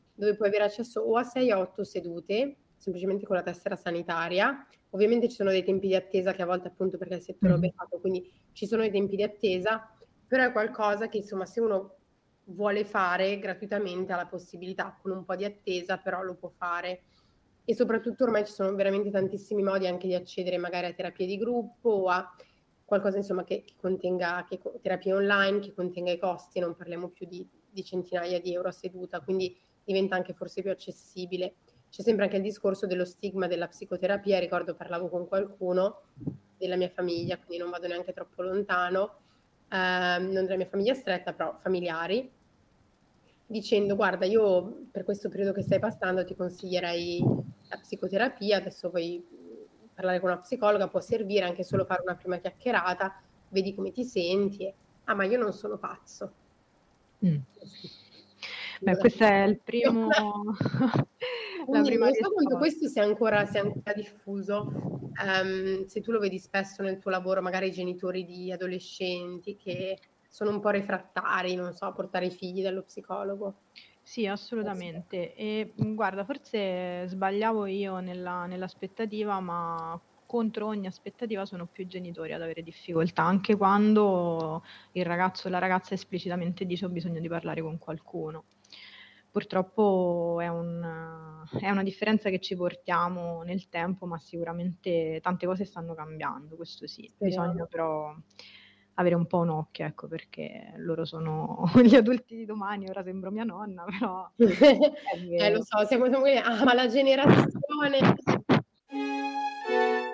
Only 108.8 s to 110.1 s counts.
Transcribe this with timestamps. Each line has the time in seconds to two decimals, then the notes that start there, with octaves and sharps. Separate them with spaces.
108.92 C#4 G#4 G#5
109.65 B3 F#4 A4 A5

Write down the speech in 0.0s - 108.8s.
dove puoi avere accesso o a 6 o a 8 sedute, semplicemente con la tessera sanitaria. Ovviamente ci sono dei tempi di attesa che a volte appunto perché il settore mm. è fatto, quindi ci sono dei tempi di attesa, però è qualcosa che insomma se uno vuole fare gratuitamente ha la possibilità, con un po' di attesa però lo può fare. E soprattutto ormai ci sono veramente tantissimi modi anche di accedere magari a terapie di gruppo o a qualcosa insomma che, che contenga che, terapie online, che contenga i costi, non parliamo più di, di centinaia di euro a seduta, quindi diventa anche forse più accessibile. C'è sempre anche il discorso dello stigma della psicoterapia, ricordo parlavo con qualcuno della mia famiglia, quindi non vado neanche troppo lontano, eh, non della mia famiglia stretta, però familiari, dicendo guarda io per questo periodo che stai passando ti consiglierei la psicoterapia, adesso vuoi parlare con una psicologa, può servire anche solo fare una prima chiacchierata, vedi come ti senti, ah ma io non sono pazzo. Mm. Beh, questo è il primo... Quindi non so quanto questo sia ancora, sia ancora diffuso. um, se tu lo vedi spesso nel tuo lavoro, magari i genitori di adolescenti che sono un po' refrattari, non so, a portare i figli dallo psicologo. Sì, assolutamente. E guarda, forse sbagliavo io nella, nell'aspettativa, ma contro ogni aspettativa sono più i genitori ad avere difficoltà, anche quando il ragazzo o la ragazza esplicitamente dice ho bisogno di parlare con qualcuno. Purtroppo è, un, è una differenza che ci portiamo nel tempo, ma sicuramente tante cose stanno cambiando, questo sì. Bisogna però avere un po' un occhio, ecco, perché loro sono gli adulti di domani, ora sembro mia nonna, però... eh, lo so, siamo, siamo ah, ma la generazione...